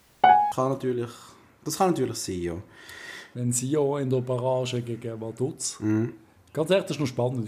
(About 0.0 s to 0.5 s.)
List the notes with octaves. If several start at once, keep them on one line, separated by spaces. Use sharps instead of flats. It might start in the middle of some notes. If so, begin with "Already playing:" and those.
F#5
G#5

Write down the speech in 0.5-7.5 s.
kann natürlich, das kann natürlich sein, ja wenn Sion in der Barrage gegen Vaduz. Mhm. Ganz ehrlich, das ist noch spannend.